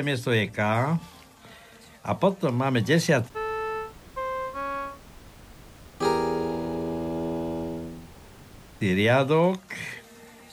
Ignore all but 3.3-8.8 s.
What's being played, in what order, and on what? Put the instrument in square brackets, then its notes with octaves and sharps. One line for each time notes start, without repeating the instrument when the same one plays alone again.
[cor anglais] A4
C5
C#4
[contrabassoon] E2 [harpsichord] G4 G#4 A#4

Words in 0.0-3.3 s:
miesto je K. A potom máme 10.